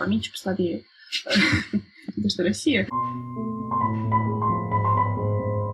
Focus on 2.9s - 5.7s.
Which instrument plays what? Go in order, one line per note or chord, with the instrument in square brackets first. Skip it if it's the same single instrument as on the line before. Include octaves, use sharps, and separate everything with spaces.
[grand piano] B2 C6
B2
A3
B2
C6
A2 B5
A2
B5
G#3
C6
F3
G#2 B5
C6
B3 B5
G#2
G#2